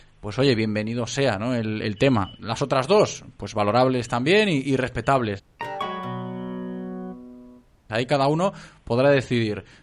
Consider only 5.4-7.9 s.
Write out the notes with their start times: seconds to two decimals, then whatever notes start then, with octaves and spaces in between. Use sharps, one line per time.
5.61 D3 G3 D4 A#5
5.81 F#3 G#3 F#4 B5 C#6
6.03 B2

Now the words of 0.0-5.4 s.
pues oye, bienvenido sea ¿no? el tema. Las otras dos, pues valorables también y, respetables.